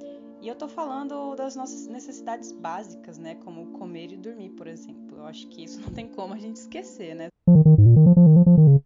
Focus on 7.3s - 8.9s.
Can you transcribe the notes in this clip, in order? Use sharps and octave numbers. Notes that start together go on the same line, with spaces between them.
F3
D#3
D#3
G#2
A#2
D#3
F3
F3
D#3
F3
F3
D#3
C#3